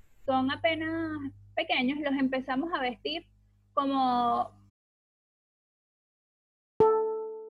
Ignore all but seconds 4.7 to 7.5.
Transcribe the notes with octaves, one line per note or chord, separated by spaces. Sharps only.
A4